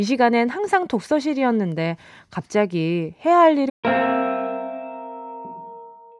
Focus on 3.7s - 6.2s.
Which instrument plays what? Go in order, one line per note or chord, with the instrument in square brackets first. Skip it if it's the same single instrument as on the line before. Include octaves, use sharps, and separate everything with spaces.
[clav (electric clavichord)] A#3 C4 [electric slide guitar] A#4 E5